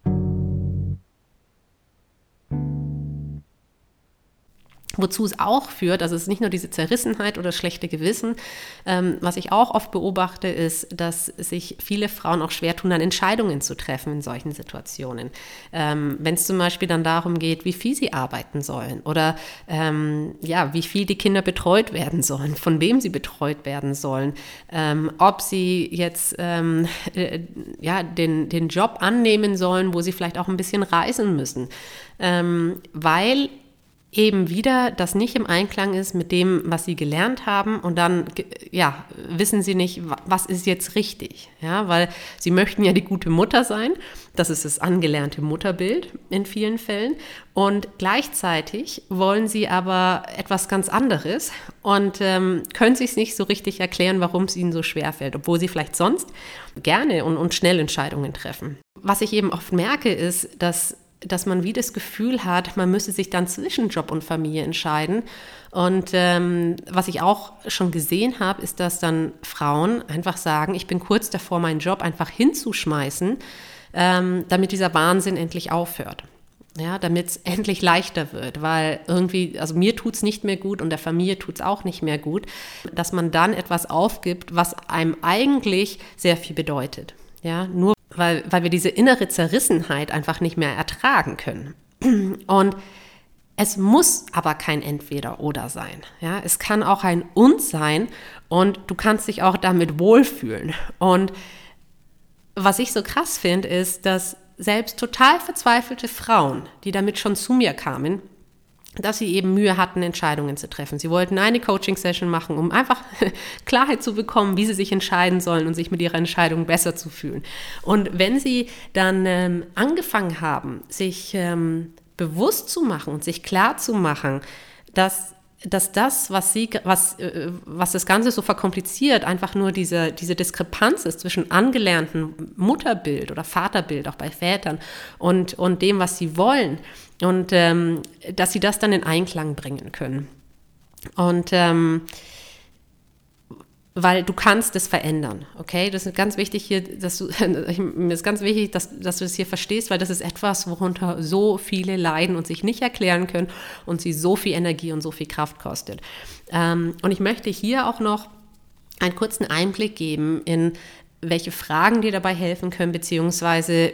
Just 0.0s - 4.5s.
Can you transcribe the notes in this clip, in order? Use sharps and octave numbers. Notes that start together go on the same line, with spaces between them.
F#1 F#2 D3 F#3
D2 D3 B3 D4